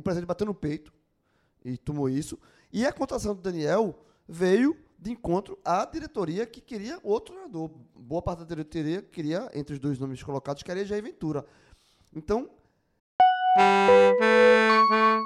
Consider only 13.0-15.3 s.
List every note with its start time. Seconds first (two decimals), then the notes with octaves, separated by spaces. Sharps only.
13.20 F#5
13.57 G3
13.88 B4
14.21 A3
14.70 C#6
14.89 A3